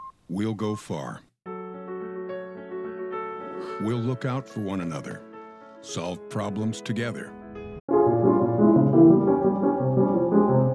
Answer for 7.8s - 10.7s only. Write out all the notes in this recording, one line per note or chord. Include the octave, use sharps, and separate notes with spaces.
C#4 F4 G#4
A#2
G3 C#4 F4
A#2
G#3 E4
C#3
E3 A#3 E4 G4
G3
C#4 G4
G3
C#4 G4
C3
G3 C#4
F3
G#3 C#4 G4
C3